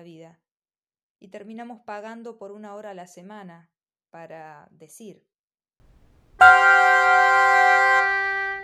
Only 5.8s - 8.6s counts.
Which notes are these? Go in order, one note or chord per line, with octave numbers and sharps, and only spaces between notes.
G4 C5 F#5 G5 C6 F6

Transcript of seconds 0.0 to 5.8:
vida. Y terminamos pagando por una hora a la semana para decir.